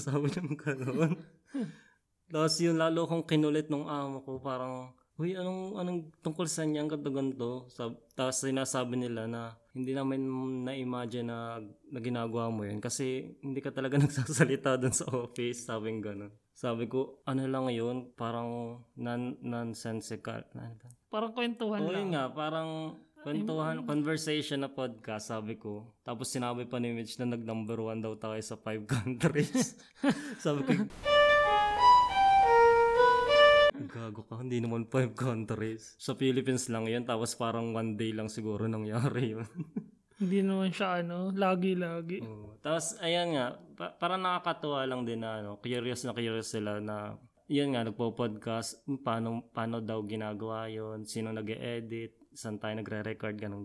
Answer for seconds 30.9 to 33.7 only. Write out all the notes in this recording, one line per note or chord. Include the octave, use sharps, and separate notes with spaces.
D5
G#4
B5
G5
A#4
B4
D5